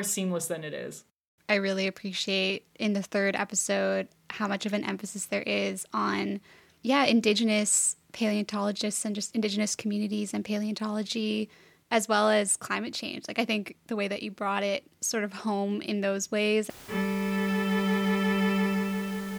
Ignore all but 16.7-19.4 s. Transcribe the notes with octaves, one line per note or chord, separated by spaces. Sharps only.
G3 A4